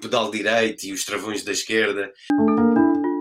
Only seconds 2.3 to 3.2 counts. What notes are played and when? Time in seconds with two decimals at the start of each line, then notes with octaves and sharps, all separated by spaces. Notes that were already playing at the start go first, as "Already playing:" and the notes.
Already playing: D4
2.38 A3
2.48 A4
2.58 A#3
2.76 D4 E4
3.04 F4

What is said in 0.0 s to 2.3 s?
pedal direito e os travões da esquerda,